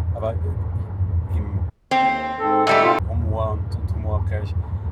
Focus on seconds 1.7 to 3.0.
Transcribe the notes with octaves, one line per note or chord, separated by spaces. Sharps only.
D#2 C4
G#2 C4 A4
G#2 G3 A3 E5 E6
B2 C4 F4